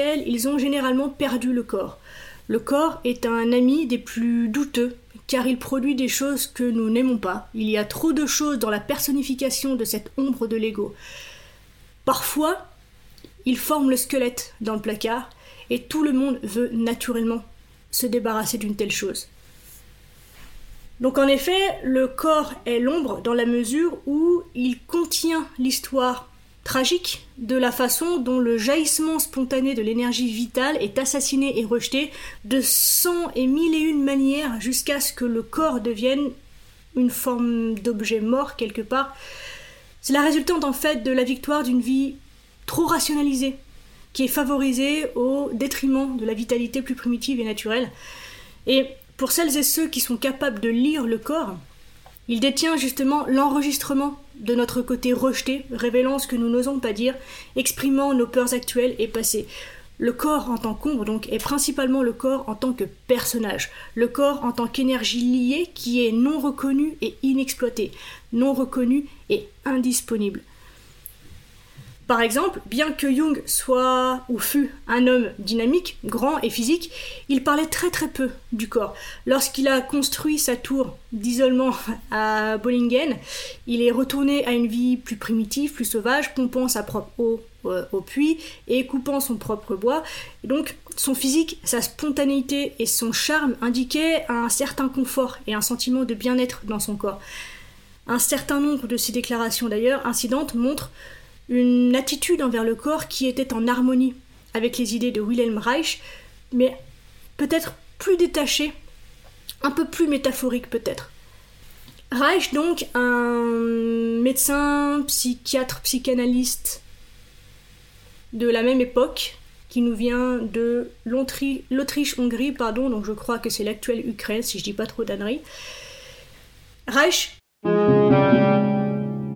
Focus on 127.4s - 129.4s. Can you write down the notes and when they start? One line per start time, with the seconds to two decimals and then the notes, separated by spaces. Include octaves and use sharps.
127.65 F3 G#3
127.88 C#3
128.10 C#3 G3
128.32 G#3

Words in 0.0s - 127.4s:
elle, ils ont généralement perdu le corps. Le corps est un ami des plus douteux, car il produit des choses que nous n'aimons pas. Il y a trop de choses dans la personnification de cette ombre de l'ego. Parfois, il forme le squelette dans le placard, et tout le monde veut naturellement se débarrasser d'une telle chose. Donc en effet, le corps est l'ombre dans la mesure où il contient l'histoire tragique de la façon dont le jaillissement spontané de l'énergie vitale est assassiné et rejeté de cent et mille et une manières jusqu'à ce que le corps devienne une forme d'objet mort quelque part. C'est la résultante en fait de la victoire d'une vie trop rationalisée, qui est favorisé au détriment de la vitalité plus primitive et naturelle. Et pour celles et ceux qui sont capables de lire le corps, il détient justement l'enregistrement de notre côté rejeté, révélant ce que nous n'osons pas dire, exprimant nos peurs actuelles et passées. Le corps en tant qu'ombre, donc, est principalement le corps en tant que personnage, le corps en tant qu'énergie liée qui est non reconnue et inexploitée, non reconnue et indisponible. Par exemple, bien que Jung soit ou fût un homme dynamique, grand et physique, il parlait très très peu du corps. Lorsqu'il a construit sa tour d'isolement à Bollingen, il est retourné à une vie plus primitive, plus sauvage, pompant sa propre eau euh, au puits et coupant son propre bois. donc son physique, sa spontanéité et son charme indiquaient un certain confort et un sentiment de bien-être dans son corps. Un certain nombre de ces déclarations d'ailleurs incidentes montrent une attitude envers le corps qui était en harmonie avec les idées de Wilhelm Reich, mais peut-être plus détachée, un peu plus métaphorique peut-être. Reich, donc, un médecin, psychiatre, psychanalyste de la même époque, qui nous vient de l'Autriche-Hongrie, pardon, donc je crois que c'est l'actuelle Ukraine, si je dis pas trop d'anneries. Reich,